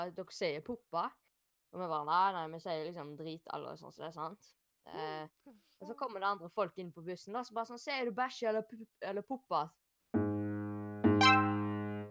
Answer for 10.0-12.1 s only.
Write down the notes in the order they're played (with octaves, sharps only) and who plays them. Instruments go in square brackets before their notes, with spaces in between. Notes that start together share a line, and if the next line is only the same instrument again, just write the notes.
[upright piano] G#2
G#2
[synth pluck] G5 C6 E6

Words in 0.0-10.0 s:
dere sier poppa. Og vi bare Nei, nei, vi sier liksom drit og sånn, så det er sant. Eh, og så kommer det andre folk inn på bussen, da, så bare sånn Sier du bæsj eller, eller poppa?